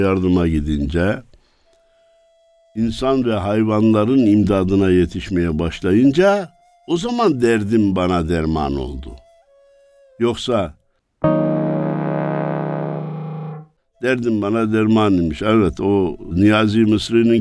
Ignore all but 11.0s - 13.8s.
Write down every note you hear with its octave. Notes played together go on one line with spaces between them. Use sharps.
C#2 D#3 F#3 A#3 D#4 C#5 D#5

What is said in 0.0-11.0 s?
yardıma gidince, insan ve hayvanların imdadına yetişmeye başlayınca o zaman derdim bana derman oldu. Yoksa